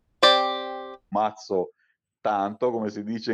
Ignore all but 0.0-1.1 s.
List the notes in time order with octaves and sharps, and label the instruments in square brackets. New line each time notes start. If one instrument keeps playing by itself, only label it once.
[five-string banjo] C4 G4 D5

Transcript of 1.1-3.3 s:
mazzo tanto, come si dice